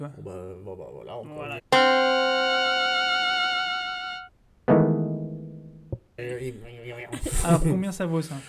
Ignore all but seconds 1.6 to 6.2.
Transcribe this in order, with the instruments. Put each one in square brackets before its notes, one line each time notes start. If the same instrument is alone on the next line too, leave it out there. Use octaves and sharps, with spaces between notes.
[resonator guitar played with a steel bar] C4 [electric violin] F#5 F6
[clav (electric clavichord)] D#3 E3 G#3 A3 B3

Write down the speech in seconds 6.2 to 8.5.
Eh Alors, combien ça vaut ça?